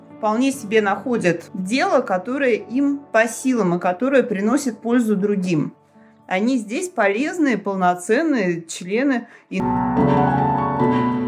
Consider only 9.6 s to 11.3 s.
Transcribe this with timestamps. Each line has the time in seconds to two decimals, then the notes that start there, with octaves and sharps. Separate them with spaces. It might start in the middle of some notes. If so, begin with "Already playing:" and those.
Already playing: C#2 B2 F#3 A5
9.96 E2 C#3 F#3 A3 B5
10.07 A5
10.17 F#5
10.27 G#5
10.38 A5
10.58 C#6
10.79 B2 A3 B5